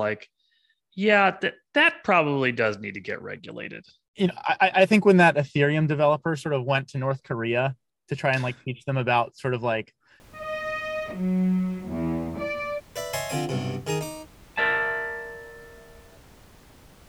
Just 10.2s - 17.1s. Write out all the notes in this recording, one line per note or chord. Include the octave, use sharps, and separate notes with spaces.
D#5
F#3
E2
D5
B4 D5 E5
C#5 D#5 E5 G#5 A5 C6
D3 F3 C4 G#5
B1 G2 C3
D#3 G#4 A#5 D#6
D#4 D6
A#4 D5 E5 A5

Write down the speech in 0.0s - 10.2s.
Like, Yeah, that that probably does need to get regulated. You know, I, I think when that Ethereum developer sort of went to North Korea to try and like teach them about sort of like,